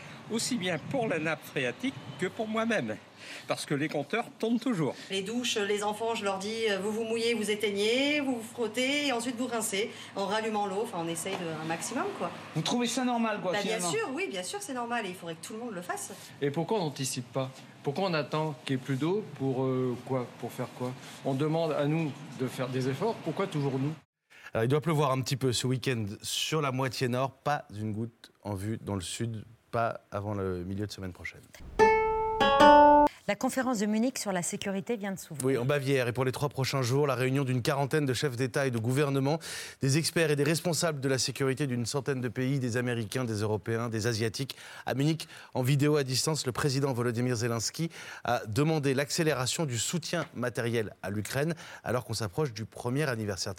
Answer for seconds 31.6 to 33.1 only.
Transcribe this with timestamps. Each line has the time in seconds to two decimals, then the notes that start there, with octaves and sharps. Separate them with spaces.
31.79 A4
32.40 C#4
32.60 D4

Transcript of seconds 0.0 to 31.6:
aussi bien pour la nappe phréatique que pour moi-même, parce que les compteurs tournent toujours. Les douches, les enfants, je leur dis, euh, vous vous mouillez, vous éteignez, vous vous frottez et ensuite vous rincez en rallumant l'eau. Enfin, on essaye de, un maximum, quoi. Vous trouvez ça normal, quoi, Bah, bien sûr, oui, bien sûr, c'est normal et il faudrait que tout le monde le fasse. Et pourquoi on n'anticipe pas? Pourquoi on attend qu'il n'y ait plus d'eau Pour euh, quoi? Pour faire quoi? On demande à nous de faire des efforts. Pourquoi toujours nous? Alors, il doit pleuvoir un petit peu ce week-end sur la moitié nord, pas une goutte en vue dans le sud, pas avant le milieu de semaine prochaine.